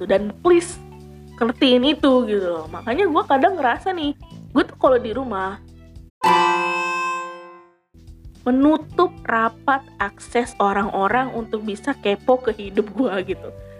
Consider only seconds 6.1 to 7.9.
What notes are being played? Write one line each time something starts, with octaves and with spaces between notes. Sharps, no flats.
F3 F#3 C5 A5 B5 D6